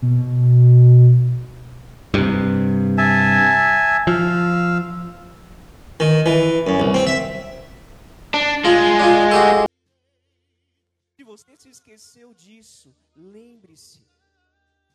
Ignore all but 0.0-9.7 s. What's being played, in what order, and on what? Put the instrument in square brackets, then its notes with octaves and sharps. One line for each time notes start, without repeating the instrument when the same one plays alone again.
[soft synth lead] B2
[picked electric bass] G2 C3
[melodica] E5 G#5 A5
[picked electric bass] F3 [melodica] F5 E6
[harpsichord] D#3
E3
F#2
C2
C4
E5
[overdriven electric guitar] D4
[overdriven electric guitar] G#3 [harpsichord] F4
[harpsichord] D4 F4
F#4 G4 A4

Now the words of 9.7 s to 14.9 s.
Se você se esqueceu disso, lembre-se.